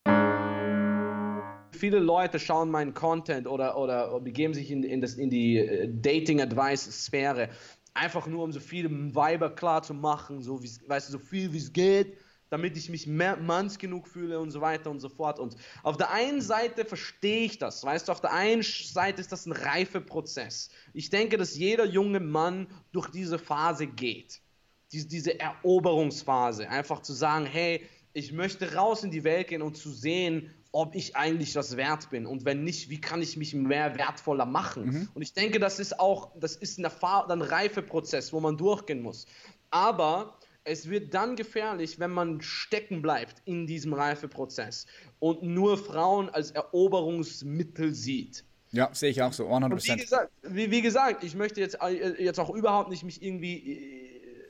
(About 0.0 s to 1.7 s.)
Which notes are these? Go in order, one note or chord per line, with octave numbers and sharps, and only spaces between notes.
G#2 G#3 D4